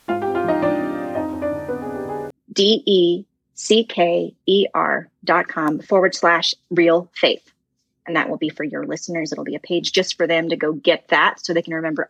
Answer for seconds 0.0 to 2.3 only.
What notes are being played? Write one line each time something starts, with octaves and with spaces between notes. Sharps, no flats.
G#2 F4 F5
G4 G5
C4
F4 F5
F3 D#4 D#5
F3 D4 D5
C4
C4
F2 D#4 D#5
F2
D4 D5
D3
F2 B3 B4
G#4
F2
G4
D3 G#4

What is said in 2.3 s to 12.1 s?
D E C K E R dot com forward slash real faith. And that will be for your listeners. It'll be a page just for them to go get that so they can remember,